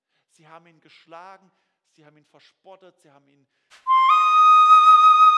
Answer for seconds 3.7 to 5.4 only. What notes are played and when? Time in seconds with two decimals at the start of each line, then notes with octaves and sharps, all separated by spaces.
3.88 C6
4.10 D#6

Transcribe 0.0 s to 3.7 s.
Sie haben ihn geschlagen, sie haben ihn verspottet, sie haben ihn